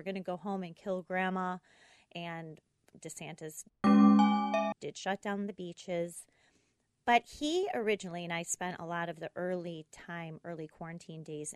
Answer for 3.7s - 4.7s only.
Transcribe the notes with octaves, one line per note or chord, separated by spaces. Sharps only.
G#3 C#4 D6
G#5
E5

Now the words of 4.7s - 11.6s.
did shut down the beaches. But he originally, and I spent a lot of the early time, early quarantine days